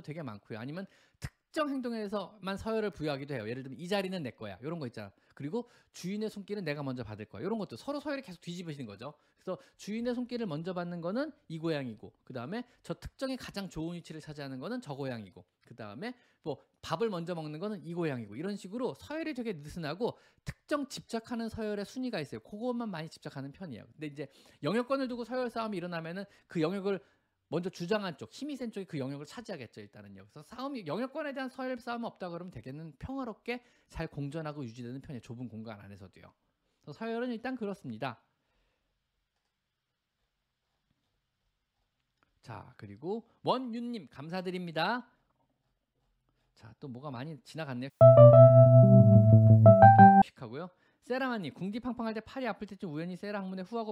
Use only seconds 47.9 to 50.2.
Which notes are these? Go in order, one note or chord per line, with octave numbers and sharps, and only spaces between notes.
B2 E5
B2 D5
B2 E5
B2
B2
G3
A2
A2
A2
A2
G3 E5
A2 G5
G3 G5